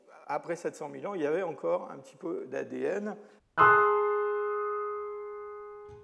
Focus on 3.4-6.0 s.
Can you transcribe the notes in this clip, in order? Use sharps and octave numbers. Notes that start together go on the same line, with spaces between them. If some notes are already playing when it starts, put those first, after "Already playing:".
G#4 A5 C6 D#6 E6 F#6